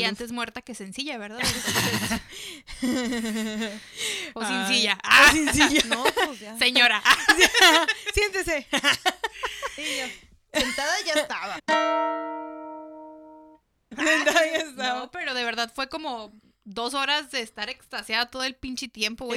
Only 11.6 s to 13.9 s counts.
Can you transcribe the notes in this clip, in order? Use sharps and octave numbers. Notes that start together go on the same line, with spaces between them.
D#4 A#4 E5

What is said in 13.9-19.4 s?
Ya estaba. No, pero de verdad fue como dos horas de estar extasiada todo el pinche tiempo, güey.